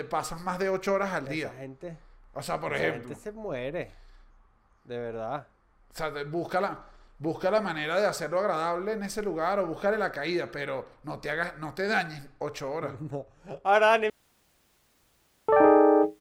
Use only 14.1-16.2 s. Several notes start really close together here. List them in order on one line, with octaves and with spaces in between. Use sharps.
A4 D5 G5 D#4 G#4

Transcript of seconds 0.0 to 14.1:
pasan más de 8 horas al día. Esa gente, O sea, por esa ejemplo. gente se muere. De verdad. O sea, busca la, busca la manera de hacerlo agradable en ese lugar o buscarle la caída, pero no te hagas, no te dañes ocho horas. No. Ahora, Dani,